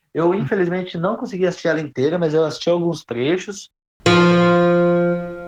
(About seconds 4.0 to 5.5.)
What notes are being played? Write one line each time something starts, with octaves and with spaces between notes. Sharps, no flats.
F3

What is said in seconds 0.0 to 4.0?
Eu, infelizmente, não consegui assistir ela inteira, mas eu assisti alguns trechos.